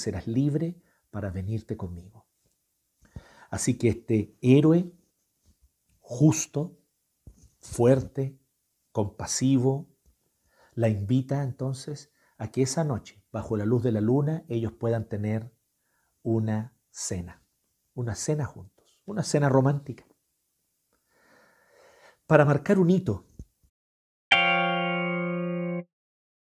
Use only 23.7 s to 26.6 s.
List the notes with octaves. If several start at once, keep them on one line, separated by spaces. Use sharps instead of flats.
F3 C#5 F5 G5